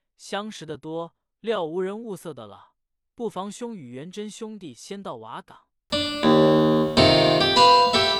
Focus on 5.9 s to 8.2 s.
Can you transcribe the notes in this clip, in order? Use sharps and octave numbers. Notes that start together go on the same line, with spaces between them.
D4
D#2
C3 D#3 F4 A4
G4
B4 F5 A5
G4 A4 E5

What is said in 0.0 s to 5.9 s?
相识的多，料无人物色的了。不妨兄与元贞兄弟先到瓦岗，